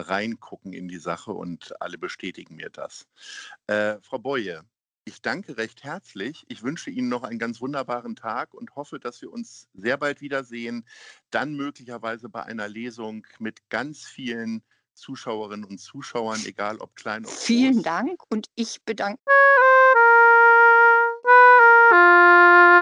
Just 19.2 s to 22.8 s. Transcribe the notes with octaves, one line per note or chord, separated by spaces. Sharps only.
C#5
B4
C5
A#4
B4
A#4
F4